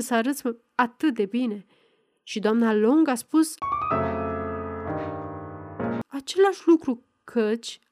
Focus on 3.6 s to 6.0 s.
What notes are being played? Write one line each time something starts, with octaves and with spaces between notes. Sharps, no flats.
C#6
D6
D#6
F2 C#3 F#3 A3 E5 E6
G2 D#3 G3
A#2 F3 G#3 C#4